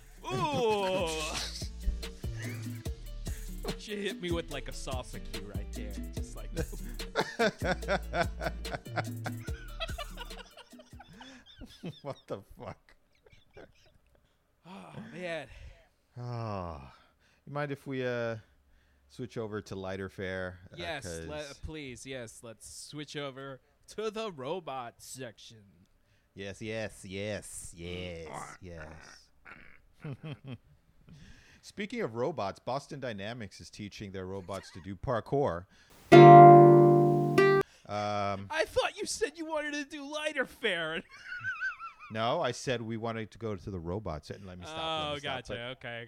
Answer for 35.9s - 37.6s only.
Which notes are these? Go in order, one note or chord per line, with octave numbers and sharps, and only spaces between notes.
D3 G3 A#3 F4
G4